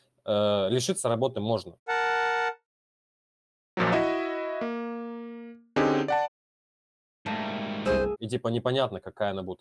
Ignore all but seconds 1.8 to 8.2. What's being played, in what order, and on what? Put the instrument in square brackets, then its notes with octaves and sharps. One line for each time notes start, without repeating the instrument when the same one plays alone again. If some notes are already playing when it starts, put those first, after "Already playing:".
[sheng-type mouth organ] A#4 F#5 A5
[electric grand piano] A#1 A#2 F3 F#3
E4 F#4 D#5 E5
A#3
D3 C4 C#4 D#4 G4 G#4
D5 F#5 A5
[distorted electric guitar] G#2 G3 [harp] A3 A#3
[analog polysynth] G1 C2 [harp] G#4 E6 D#7 [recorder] C5